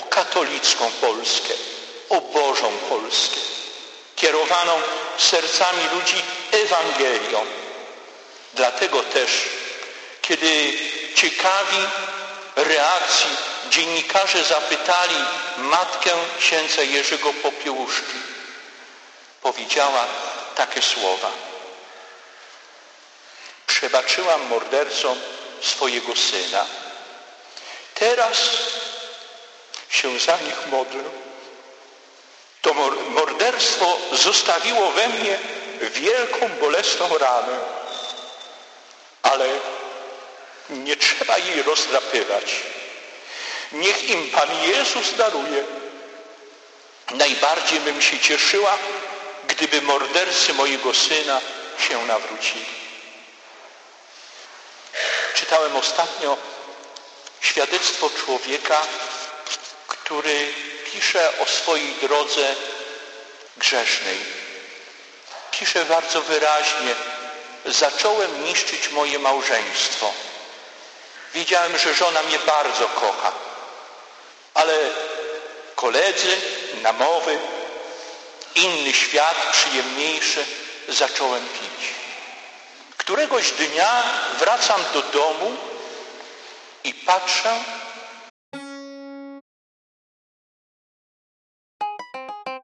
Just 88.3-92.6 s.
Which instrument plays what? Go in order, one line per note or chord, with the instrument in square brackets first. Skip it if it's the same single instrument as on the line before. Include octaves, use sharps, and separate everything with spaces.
[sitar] C#4
[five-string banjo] G#4
B5
C4
G#4
C4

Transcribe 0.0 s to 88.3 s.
katolicką Polskę, o Bożą Polskę, kierowaną sercami ludzi Ewangelią. Dlatego też, kiedy ciekawi reakcji dziennikarze zapytali matkę księdza Jerzego Popiełuszki, powiedziała takie słowa. Przebaczyłam mordercom swojego syna. Teraz się za nich modlę. To morderstwo zostawiło we mnie wielką, bolesną ranę, ale nie trzeba jej rozdrapywać. Niech im Pan Jezus daruje. Najbardziej bym się cieszyła, gdyby mordercy mojego syna się nawrócili. Czytałem ostatnio świadectwo człowieka, który pisze o swojej drodze grzesznej. Pisze bardzo wyraźnie, zacząłem niszczyć moje małżeństwo. Wiedziałem, że żona mnie bardzo kocha, ale koledzy, namowy, inny świat przyjemniejszy zacząłem pić. Któregoś dnia wracam do domu i patrzę,